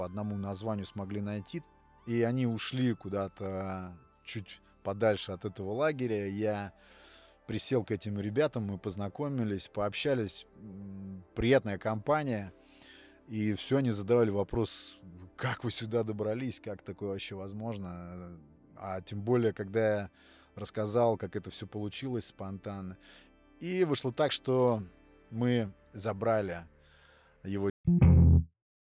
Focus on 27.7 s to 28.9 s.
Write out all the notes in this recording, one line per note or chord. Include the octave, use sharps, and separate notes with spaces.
F3
E2 C3 F3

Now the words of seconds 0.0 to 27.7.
одному названию смогли найти. И они ушли куда-то чуть подальше от этого лагеря. Я присел к этим ребятам, мы познакомились, пообщались. Приятная компания. И все они задавали вопрос, как вы сюда добрались, как такое вообще возможно. А тем более, когда я рассказал, как это все получилось спонтанно. И вышло так, что мы забрали его